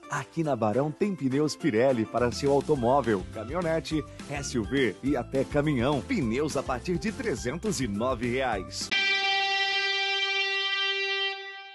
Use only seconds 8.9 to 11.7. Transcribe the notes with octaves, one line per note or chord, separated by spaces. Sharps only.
G4 G5